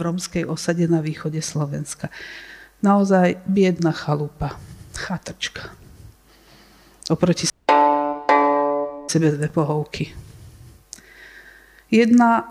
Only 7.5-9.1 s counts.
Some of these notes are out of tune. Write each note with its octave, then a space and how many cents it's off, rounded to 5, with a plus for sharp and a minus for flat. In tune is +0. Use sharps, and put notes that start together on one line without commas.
D3 -10
D3 -30